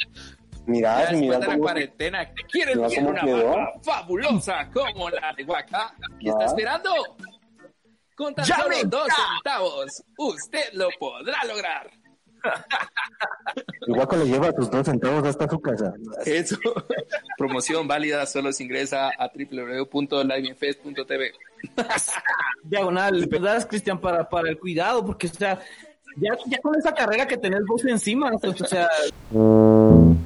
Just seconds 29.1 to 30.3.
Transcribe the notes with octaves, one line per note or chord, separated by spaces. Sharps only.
A2
E2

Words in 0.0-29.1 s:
Mira, mira. de la cuarentena, ¿quieres ver una barba fabulosa como la de Guaca? ¿Qué está esperando? Con tan solo dos centavos, usted lo podrá lograr. El Guaco le lleva tus dos centavos hasta su casa. Eso. Promoción válida, solo se ingresa a www.liveinfest.tv. Diagonal, ¿verdad, Cristian? Para, para el cuidado, porque, o sea, ya, ya con esa carrera que tenés vos encima, o sea,